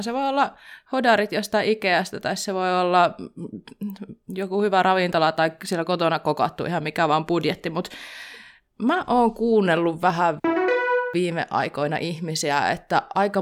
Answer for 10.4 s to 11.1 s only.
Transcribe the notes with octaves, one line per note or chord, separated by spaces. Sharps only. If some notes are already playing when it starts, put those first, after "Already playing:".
E4
F#4
B4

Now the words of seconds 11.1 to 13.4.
viime aikoina ihmisiä, että aika